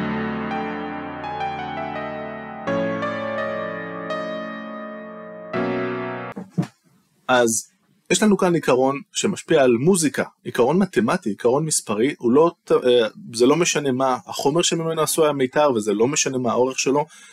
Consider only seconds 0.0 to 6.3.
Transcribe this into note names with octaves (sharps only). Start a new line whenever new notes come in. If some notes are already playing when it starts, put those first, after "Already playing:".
Already playing: F2 D3 F#3 A3 D#5
G5
G#5
G5
F#5
E5
D#5
A2 F3 A3 C#4 C#5
D5
D#5
D#5
B2 F#3 A#3 C#4 E5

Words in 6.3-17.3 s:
אז יש לנו כאן עיקרון שמשפיע על מוזיקה, עיקרון מתמטי, עיקרון מספרי, לא, אה, זה לא משנה מה החומר שממנו עשוי המיתר וזה לא משנה מה האורך שלו,